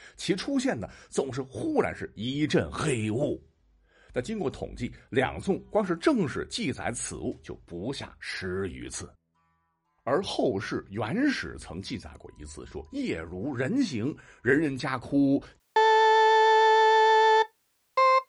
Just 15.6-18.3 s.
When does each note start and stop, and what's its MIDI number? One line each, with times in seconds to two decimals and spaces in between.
15.76 17.42 69
17.97 18.18 72